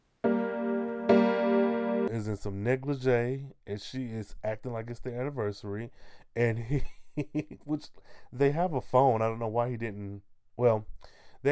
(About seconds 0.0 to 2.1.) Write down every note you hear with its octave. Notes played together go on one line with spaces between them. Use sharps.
G3 A#3
G3 A#3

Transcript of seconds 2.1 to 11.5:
is in some negligee, and she is acting like it's the anniversary, and he, which they have a phone. I don't know why he didn't. Well, they